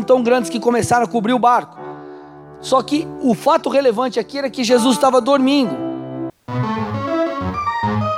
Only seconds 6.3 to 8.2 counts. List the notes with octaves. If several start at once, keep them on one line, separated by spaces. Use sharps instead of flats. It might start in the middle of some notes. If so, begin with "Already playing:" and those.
B2
A3
G#2
C#4
E4
C#4
F#2
D6
A#5
G#2
D#5